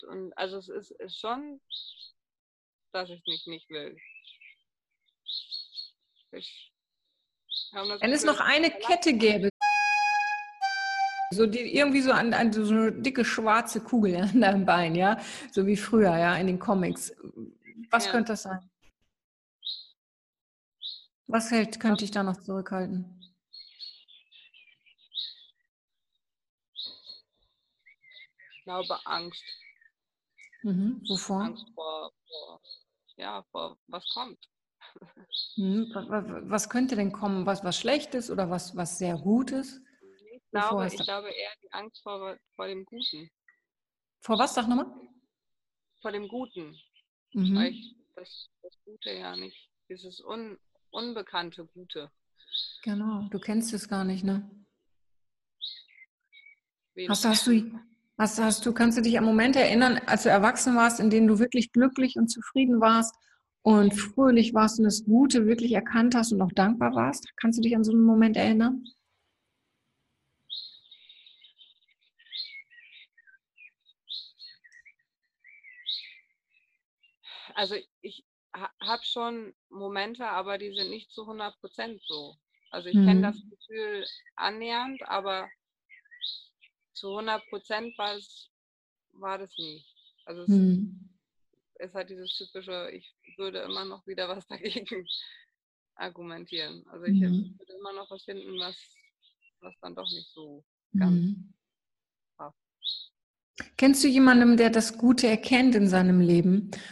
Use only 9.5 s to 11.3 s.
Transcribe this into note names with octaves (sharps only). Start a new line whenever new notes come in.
G#5
G5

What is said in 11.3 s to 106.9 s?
so die irgendwie so an, an so eine dicke schwarze Kugel an deinem Bein, ja, so wie früher, ja, in den Comics. Was ja. könnte das sein? Was hält, könnte ich da noch zurückhalten? Ich glaube Angst. Mhm. Wovor? Angst vor, vor, ja, vor was kommt. Mhm. Was könnte denn kommen? Was, was Schlechtes oder was, was sehr Gutes? Ich glaube, ich glaube eher die Angst vor, vor dem Guten. Vor was, sag nochmal? Vor dem Guten. Mhm. Weil ich das, das Gute ja nicht, dieses Un, unbekannte Gute. Genau, du kennst es gar nicht, ne? Hast, hast, du, hast, hast du, kannst du dich an Momente erinnern, als du erwachsen warst, in denen du wirklich glücklich und zufrieden warst und fröhlich warst und das Gute wirklich erkannt hast und auch dankbar warst? Kannst du dich an so einen Moment erinnern? Also ich, habe schon Momente, aber die sind nicht zu 100 Prozent so. Also ich mhm. kenne das Gefühl annähernd, aber zu 100 Prozent war, es, war das nie. Also es mhm. Ist halt dieses typische, ich würde immer noch wieder was dagegen argumentieren. Also ich mhm. würde immer noch was finden, was, was dann doch nicht so ganz mhm. Kennst du jemanden, der das Gute erkennt in seinem Leben